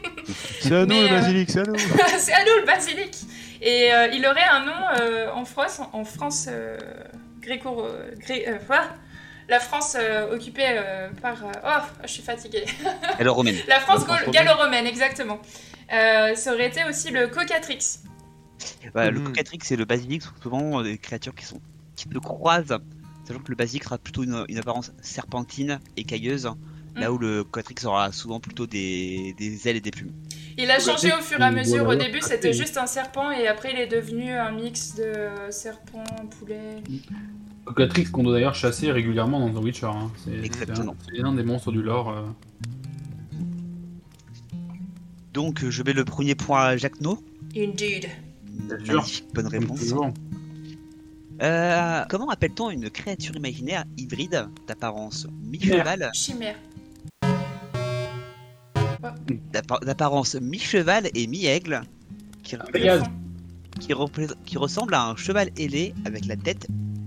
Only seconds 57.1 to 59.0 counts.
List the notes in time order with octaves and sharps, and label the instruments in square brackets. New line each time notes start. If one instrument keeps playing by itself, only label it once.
[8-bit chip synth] C#3 F#3
B2
A2 C#3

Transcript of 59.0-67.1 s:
d'appar- d'apparence mi-cheval et mi-aigle, qui ressemble à un cheval ailé avec la tête